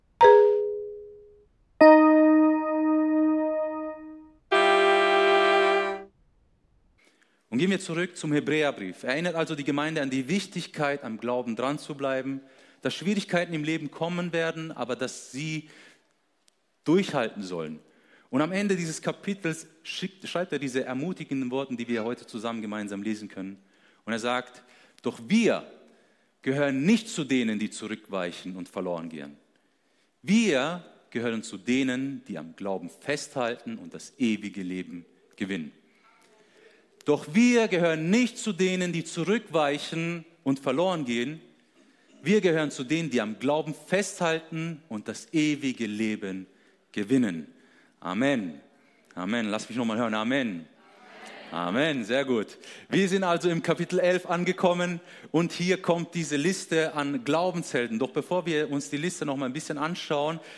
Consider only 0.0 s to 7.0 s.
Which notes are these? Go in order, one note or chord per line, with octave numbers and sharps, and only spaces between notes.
G#4 B4 A#5
D#4 D#5
G3 E4 F4 G4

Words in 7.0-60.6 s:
Und gehen wir zurück zum Hebräerbrief. Er erinnert also die Gemeinde an die Wichtigkeit, am Glauben dran zu bleiben, dass Schwierigkeiten im Leben kommen werden, aber dass sie durchhalten sollen. Und am Ende dieses Kapitels schreibt er diese ermutigenden Worte, die wir heute zusammen gemeinsam lesen können. Und er sagt, doch wir gehören nicht zu denen, die zurückweichen und verloren gehen. Wir gehören zu denen, die am Glauben festhalten und das ewige Leben gewinnen. Doch wir gehören nicht zu denen, die zurückweichen und verloren gehen. Wir gehören zu denen, die am Glauben festhalten und das ewige Leben gewinnen. Amen. Amen. Lass mich nochmal hören. Amen. Amen, sehr gut. Wir sind also im Kapitel 11 angekommen und hier kommt diese Liste an Glaubenshelden. Doch bevor wir uns die Liste noch mal ein bisschen anschauen,